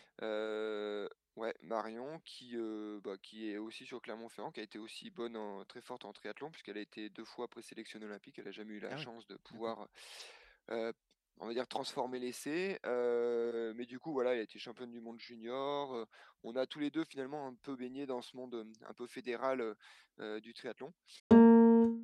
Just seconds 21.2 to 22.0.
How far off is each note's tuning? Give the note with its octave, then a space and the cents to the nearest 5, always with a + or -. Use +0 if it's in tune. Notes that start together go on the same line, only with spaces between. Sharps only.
A#3 -25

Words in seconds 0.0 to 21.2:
heu, ouais, Marion qui, bah, qui est aussi sur Clermont-Ferrand, qui a été aussi bonne en très forte en triathlon puisqu'elle a été 2 fois présélectionnée olympique. Elle a jamais eu la Ah chance de pouvoir, on va dire transformer l'essai, mais du coup voilà, elle a été championne du monde junior, on a tous les 2 finalement un peu baigné dans ce monde, un peu fédéral, du triathlon.